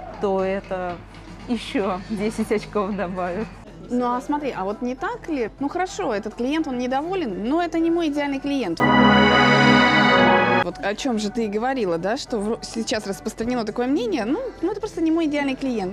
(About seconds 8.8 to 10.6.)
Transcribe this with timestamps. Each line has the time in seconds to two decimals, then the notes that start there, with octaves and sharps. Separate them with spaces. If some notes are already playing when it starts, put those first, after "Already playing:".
Already playing: D#2 C#3 G#3 B3 B5
9.06 F#5
9.42 F#5
10.12 A#2 F#3 B3 G#5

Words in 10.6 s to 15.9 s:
Вот о чем же ты и говорила, да, что сейчас распространено такое мнение, ну, ну это просто не мой идеальный клиент.